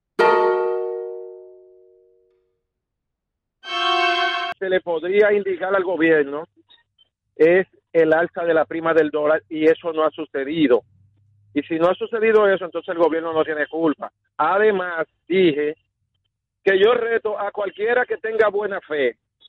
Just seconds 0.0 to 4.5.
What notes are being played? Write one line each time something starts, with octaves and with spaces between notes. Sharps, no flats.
F#4 A#4 D#5 A5
F4 F#4 C#6 E6 G6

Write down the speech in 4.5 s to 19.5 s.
se le podría indicar al gobierno es el alza de la prima del dólar y eso no ha sucedido. Y si no ha sucedido eso, entonces el gobierno no tiene culpa. Además, dije que yo reto a cualquiera que tenga buena fe